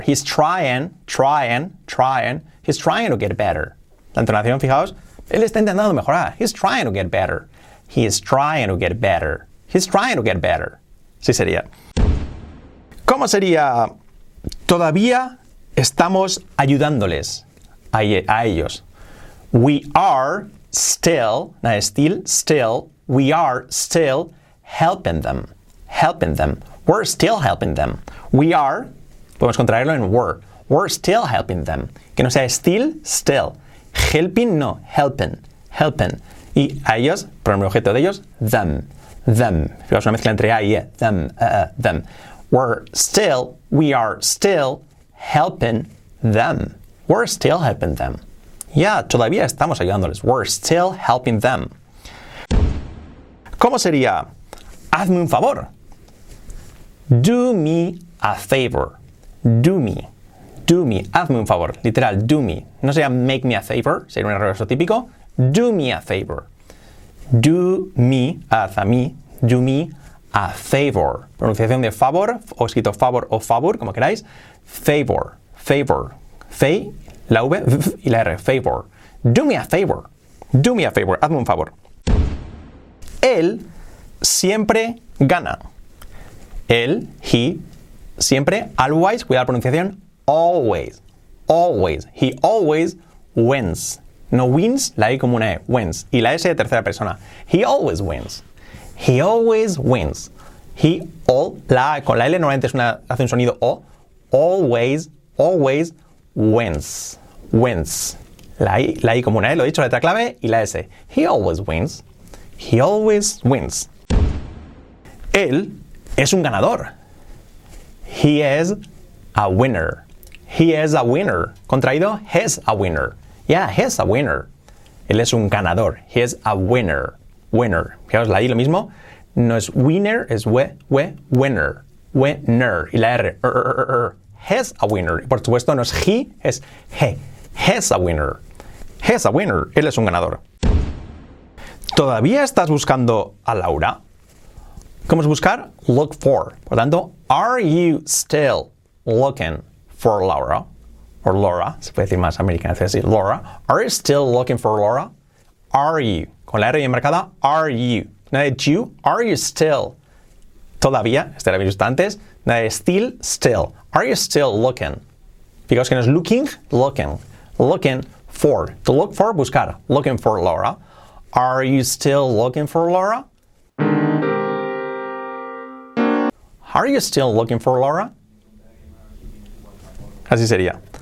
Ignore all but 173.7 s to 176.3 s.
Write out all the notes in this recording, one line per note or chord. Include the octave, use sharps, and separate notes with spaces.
B2 D3 D#3 G#3
C4 G4 A#4
A#3 C4 D4 F#4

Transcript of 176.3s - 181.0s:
Are you still looking for Laura? Así sería.